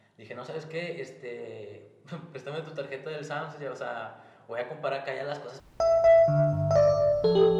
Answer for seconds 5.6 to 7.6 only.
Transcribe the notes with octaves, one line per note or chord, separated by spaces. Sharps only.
A1 E5
A1 E5
D3
G2
E5
A1 D5
A1
F3 A4
G4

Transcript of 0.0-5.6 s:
dije, no, ¿sabes qué? Este, préstame tu tarjeta del Samsung, o sea voy a comparar acá ya las cosas